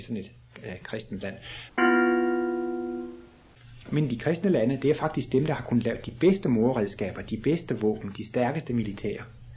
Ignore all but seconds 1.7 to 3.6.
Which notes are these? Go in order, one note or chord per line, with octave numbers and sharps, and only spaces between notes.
B3 E4 F4 F6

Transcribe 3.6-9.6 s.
men de kristne lande, det er faktisk dem, der har kunnet lave de bedste morredskaber, de bedste våben, de stærkeste militære.